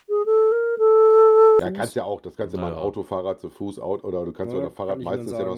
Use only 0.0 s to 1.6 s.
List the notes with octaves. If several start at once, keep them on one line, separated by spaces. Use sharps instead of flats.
G#4
A4
A#4
A4